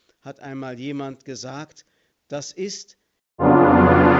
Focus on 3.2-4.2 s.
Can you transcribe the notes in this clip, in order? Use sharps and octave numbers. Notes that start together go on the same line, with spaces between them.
F2 C#3 F#3 B3 D4 F4